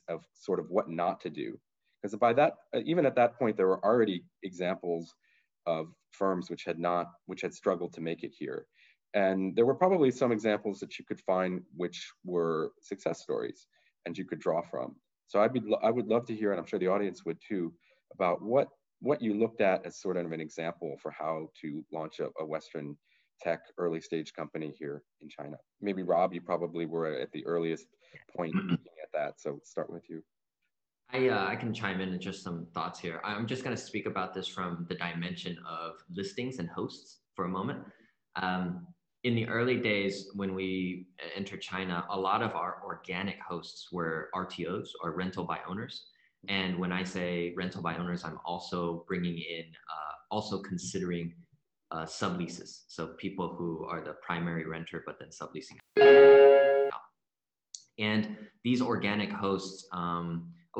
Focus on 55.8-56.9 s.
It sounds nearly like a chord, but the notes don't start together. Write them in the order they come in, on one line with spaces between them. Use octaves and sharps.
G#4 F5 C#5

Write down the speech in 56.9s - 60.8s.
out. And these organic hosts, um, a